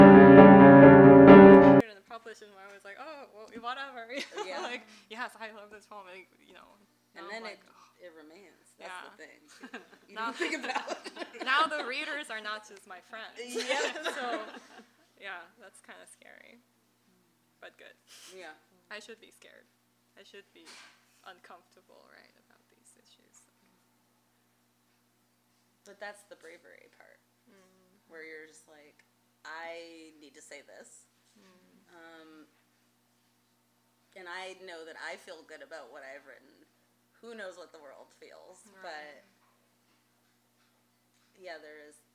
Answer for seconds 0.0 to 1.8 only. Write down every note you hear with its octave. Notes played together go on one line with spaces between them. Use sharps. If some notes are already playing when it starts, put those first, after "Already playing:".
Already playing: C#3 G3 D4
C#3
G3 D4
C#3
G3 D4
C#3
G3 D4
C#3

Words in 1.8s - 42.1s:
it and published it. And I was like, oh, well, whatever. Yeah. like yes, I love this poem. Like, you know. And then I'm it oh. it remains. That's Yeah. the thing. You Now- think about now the readers are not just my friends. Yep. so yeah, that's kind of scary, but good. Yeah. I should be scared. I should be uncomfortable, right, about these issues. But that's the bravery part, where you're just like, I need to say this, um, and I know that I feel good about what I've written. Who knows what the world feels, Right. but yeah, there is